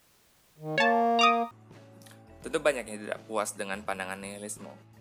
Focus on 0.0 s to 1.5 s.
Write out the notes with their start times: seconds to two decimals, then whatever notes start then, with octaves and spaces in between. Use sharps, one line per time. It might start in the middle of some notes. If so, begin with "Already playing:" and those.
0.58 D#3
0.78 A#3 C#5 A5
1.19 A#5 D6 D#6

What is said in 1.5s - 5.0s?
Tentu banyak yang tidak puas dengan pandangan nihilisme.